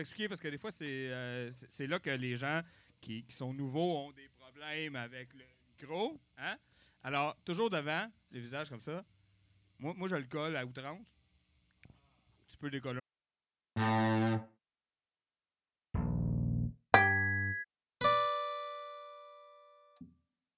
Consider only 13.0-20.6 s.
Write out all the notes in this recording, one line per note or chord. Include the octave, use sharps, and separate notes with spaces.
A2
D#1 A#1
G2 G4 G#6 B6
B4 D5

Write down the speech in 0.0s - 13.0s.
expliquer, parce que des fois, c'est là que les gens qui, qui sont nouveaux ont des problèmes avec le micro. Hein? Alors, toujours devant, les visages comme ça. Moi, moi je le colle à outrance. Tu peux décoller